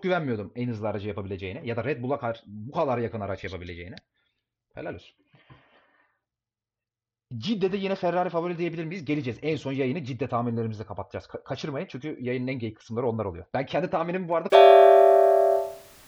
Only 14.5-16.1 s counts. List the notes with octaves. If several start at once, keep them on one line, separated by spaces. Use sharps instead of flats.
G4 C#5 D5 E5 F5 A5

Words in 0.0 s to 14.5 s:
güvenmiyordum en hızlı aracı yapabileceğine ya da Red Bull'a bu kadar yakın araç yapabileceğine. Helal olsun. Cidde'de yine Ferrari favori diyebilir miyiz? Geleceğiz. En son yayını Cidde tahminlerimizle kapatacağız. Ka- kaçırmayın çünkü yayının en geyik kısımları onlar oluyor. Ben kendi tahminimi bu arada